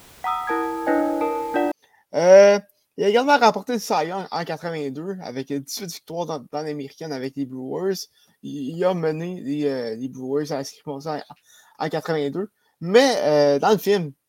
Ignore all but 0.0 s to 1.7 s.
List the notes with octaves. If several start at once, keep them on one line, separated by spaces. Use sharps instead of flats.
F#5 A#5 D#6 E6
E4 A#4 A5 D#6 G#6
D4 E4 B4 C#5 D#5 G#5
A#4 A5
D4 F4 D5 F#5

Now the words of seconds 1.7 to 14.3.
Euh, Il a également remporté le Cy Young en 82 avec 18 victoires dans, dans l'américaine avec les Brewers. Il, a mené les, euh, Brewers à la série en, 82. Mais euh, dans le film,